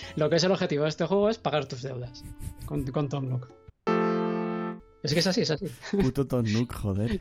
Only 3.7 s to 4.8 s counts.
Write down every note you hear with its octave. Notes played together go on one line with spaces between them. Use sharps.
F3 A3 G4 A4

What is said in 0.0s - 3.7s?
lo que es el objetivo de este juego es pagar tus deudas con, Tom Nook.